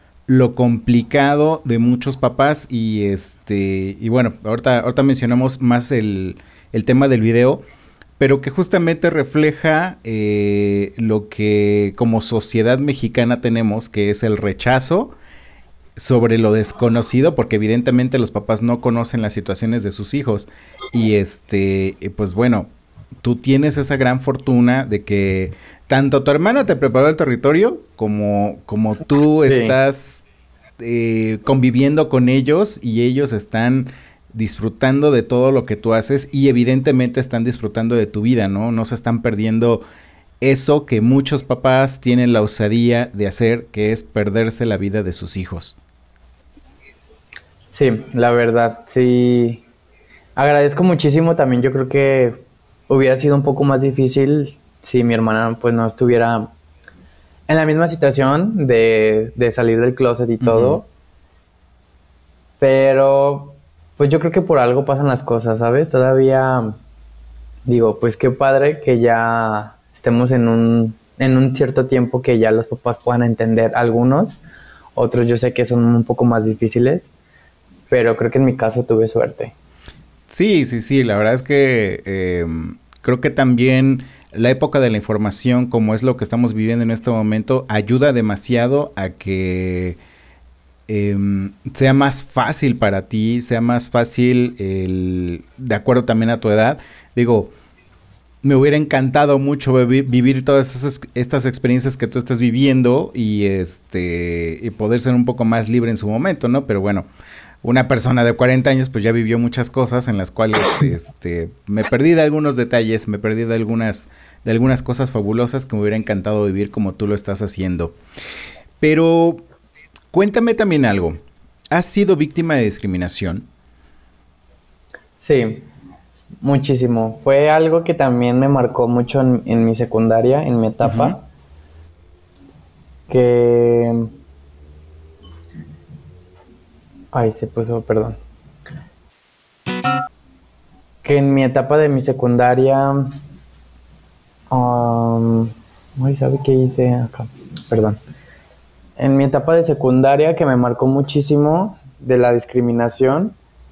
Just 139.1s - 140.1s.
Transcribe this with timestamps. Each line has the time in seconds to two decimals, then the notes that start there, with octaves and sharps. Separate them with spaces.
139.68 F#3 B3
139.84 C#3 C4 F#5 E6 F6